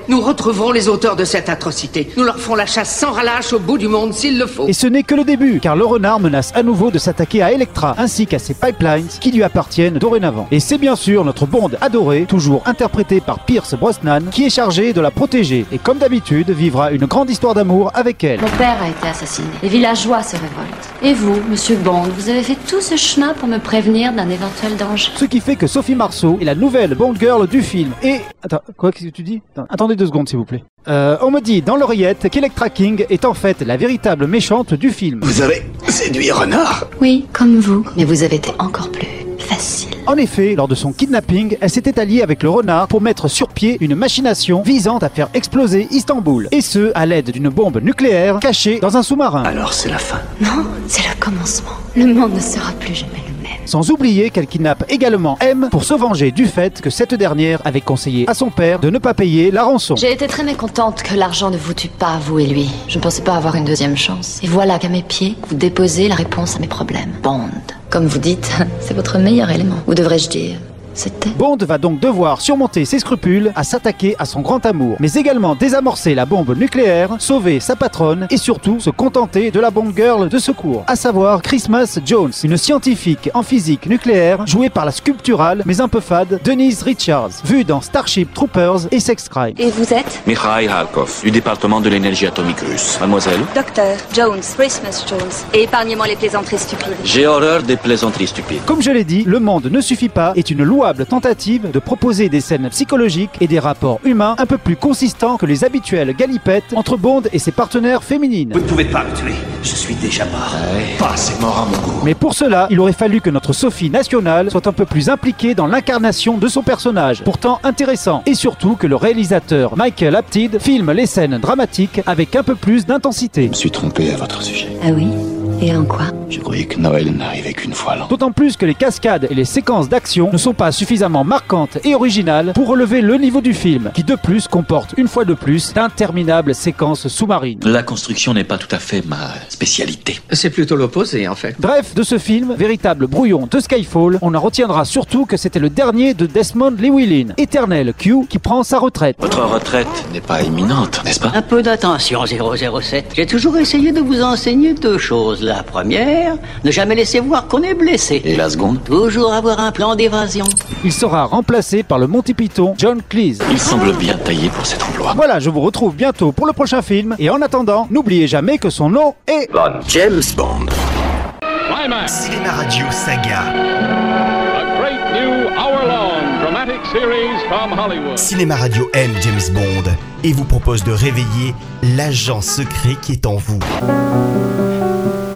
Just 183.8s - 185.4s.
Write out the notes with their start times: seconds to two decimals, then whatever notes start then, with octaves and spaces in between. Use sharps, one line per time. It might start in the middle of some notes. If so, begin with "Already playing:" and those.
Already playing: B2 G3
183.88 C#4
184.12 B2
184.35 G3
184.58 G3
184.81 F#4
185.05 G3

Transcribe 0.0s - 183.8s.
Nous retrouverons les auteurs de cette atrocité. Nous leur ferons la chasse sans relâche au bout du monde s'il le faut. Et ce n'est que le début, car le renard menace à nouveau de s'attaquer à Electra, ainsi qu'à ses pipelines qui lui appartiennent dorénavant. Et c'est bien sûr notre Bond adoré, toujours interprété par Pierce Brosnan, qui est chargé de la protéger, et comme d'habitude, vivra une grande histoire d'amour avec elle. Mon père a été assassiné. Les villageois se révoltent. Et vous, monsieur Bond, vous avez fait tout ce chemin pour me prévenir d'un éventuel danger. Ce qui fait que Sophie Marceau est la nouvelle Bond Girl du film. Et... Attends, quoi, qu'est-ce que tu dis? Attends, Attendez deux secondes, s'il vous plaît. Euh, on me dit dans l'oreillette qu'Electra King est en fait la véritable méchante du film. Vous avez séduit Renard? Oui, comme vous. Mais vous avez été encore plus facile. En effet, lors de son kidnapping, elle s'était alliée avec le renard pour mettre sur pied une machination visant à faire exploser Istanbul. Et ce, à l'aide d'une bombe nucléaire cachée dans un sous-marin. Alors c'est la fin. Non, c'est le commencement. Le monde ne sera plus jamais le même. Sans oublier qu'elle kidnappe également M pour se venger du fait que cette dernière avait conseillé à son père de ne pas payer la rançon. J'ai été très mécontente que l'argent ne vous tue pas, vous et lui. Je ne pensais pas avoir une deuxième chance. Et voilà qu'à mes pieds, vous déposez la réponse à mes problèmes. Bond. Comme vous dites, c'est votre meilleur élément. Ou devrais-je dire, c'était Bond va donc devoir surmonter ses scrupules à s'attaquer à son grand amour, mais également désamorcer la bombe nucléaire, sauver sa patronne et surtout se contenter de la bombe girl de secours, à savoir Christmas Jones, une scientifique en physique nucléaire jouée par la sculpturale mais un peu fade Denise Richards, vue dans Starship Troopers et Sex Crime. Et vous êtes Mikhail Halkov, du département de l'énergie atomique russe. Mademoiselle Docteur Jones, Christmas Jones. Et épargnez-moi les plaisanteries stupides. J'ai horreur des plaisanteries stupides. Comme je l'ai dit, Le Monde ne suffit pas est une louable tentative de proposer des scènes psychologiques et des rapports humains un peu plus consistants que les habituelles galipettes entre Bond et ses partenaires féminines. Vous ne pouvez pas me tuer. Je suis déjà mort. Pas assez mort à mon goût. Mais pour cela, il aurait fallu que notre Sophie nationale soit un peu plus impliquée dans l'incarnation de son personnage, pourtant intéressant, et surtout que le réalisateur Michael Apted filme les scènes dramatiques avec un peu plus d'intensité. Je me suis trompé à votre sujet. Ah oui? Et en quoi Je croyais que Noël n'arrivait qu'une fois l'an. D'autant plus que les cascades et les séquences d'action ne sont pas suffisamment marquantes et originales pour relever le niveau du film, qui de plus comporte une fois de plus d'interminables séquences sous-marines. La construction n'est pas tout à fait ma spécialité. C'est plutôt l'opposé, en fait. Bref, de ce film, véritable brouillon de Skyfall, on en retiendra surtout que c'était le dernier de Desmond Llewellyn, éternel Q qui prend sa retraite. Votre retraite n'est pas imminente, n'est-ce pas? Un peu d'attention, 007. J'ai toujours essayé de vous enseigner deux choses. La première, ne jamais laisser voir qu'on est blessé. Et la seconde Toujours avoir un plan d'évasion. Il sera remplacé par le Monty Python John Cleese. Il semble bien taillé pour cet emploi. Voilà, je vous retrouve bientôt pour le prochain film, et en attendant, n'oubliez jamais que son nom est... James Bond. Cinéma Radio Saga. Series from Hollywood. Cinéma Radio aime James Bond et vous propose de réveiller l'agent secret qui est en vous.